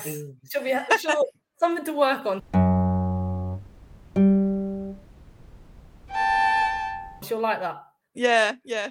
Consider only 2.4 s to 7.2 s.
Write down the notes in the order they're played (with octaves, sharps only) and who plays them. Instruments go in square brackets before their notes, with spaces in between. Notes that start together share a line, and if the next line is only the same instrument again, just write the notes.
[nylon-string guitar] F#2
G3
[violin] G5 A5